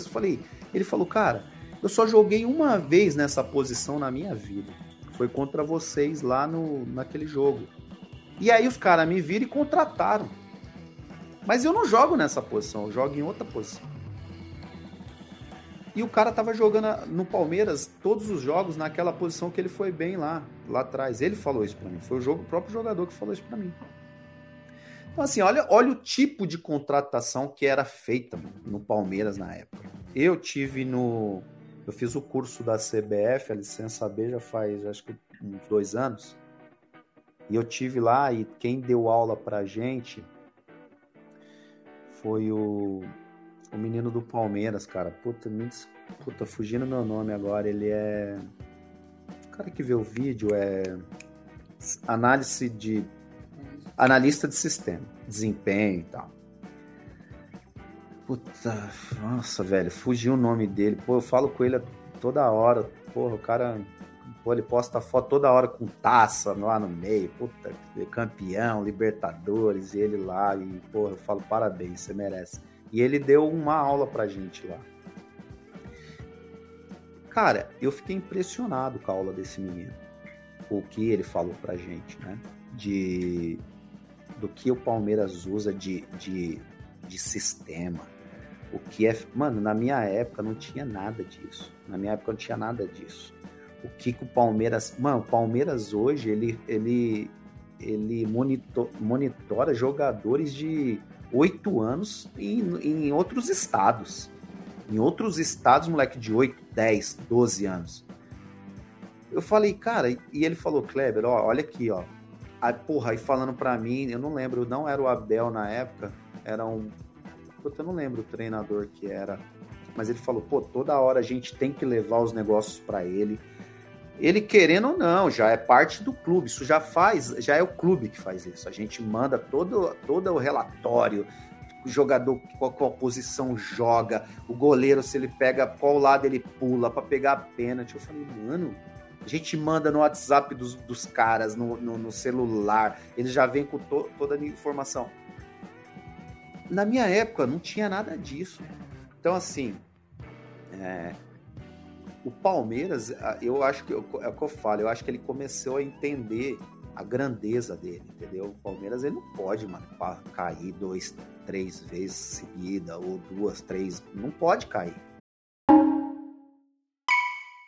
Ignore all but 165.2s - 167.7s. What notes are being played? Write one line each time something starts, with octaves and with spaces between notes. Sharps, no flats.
C#4 D#4
B5 C#7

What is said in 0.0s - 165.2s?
Eu falei, ele falou, cara, eu só joguei uma vez nessa posição na minha vida. Foi contra vocês lá no, naquele jogo. E aí os caras me viram e contrataram. Mas eu não jogo nessa posição, eu jogo em outra posição. E o cara tava jogando no Palmeiras todos os jogos naquela posição que ele foi bem lá, lá atrás. Ele falou isso para mim. Foi o, jogo, o próprio jogador que falou isso para mim. Então, assim, olha, olha o tipo de contratação que era feita no Palmeiras na época. Eu tive no. Eu fiz o curso da CBF, a licença B, já faz acho que uns dois anos. E eu tive lá e quem deu aula pra gente foi o o menino do Palmeiras, cara. Puta, me puta, fugindo meu nome agora. Ele é. O cara que vê o vídeo é. Análise de. Analista de sistema, desempenho e tal. Puta, nossa, velho, fugiu o nome dele. Pô, eu falo com ele toda hora. Porra, o cara. Pô, ele posta foto toda hora com taça lá no meio. Puta, campeão, Libertadores, e ele lá. E, porra, eu falo parabéns, você merece. E ele deu uma aula pra gente lá. Cara, eu fiquei impressionado com a aula desse menino. O que ele falou pra gente, né? De do que o Palmeiras usa de, de, de sistema. O que é. Mano, na minha época não tinha nada disso. Na minha época não tinha nada disso. O que, que o Palmeiras. Mano, o Palmeiras hoje, ele, ele, ele monitor, monitora jogadores de oito anos em, em outros estados. Em outros estados, moleque de 8, 10, 12 anos. Eu falei, cara, e ele falou, Kleber, ó, olha aqui, ó. Aí, porra, aí falando pra mim, eu não lembro, não era o Abel na época, era um. Puta, eu não lembro o treinador que era. Mas ele falou, pô, toda hora a gente tem que levar os negócios para ele ele querendo ou não, já é parte do clube, isso já faz, já é o clube que faz isso. A gente manda todo, todo o relatório, o jogador qual, qual posição joga, o goleiro se ele pega qual lado ele pula para pegar a pênalti. Eu falei, mano, A gente manda no WhatsApp dos, dos caras, no, no, no celular, eles já vêm com to, toda a informação. Na minha época não tinha nada disso. Então, assim, é, o Palmeiras, eu acho que é o que eu falo, eu acho que ele começou a entender a grandeza dele, entendeu? O Palmeiras ele não pode, mano, cair dois, três vezes seguida ou duas, três, não pode cair.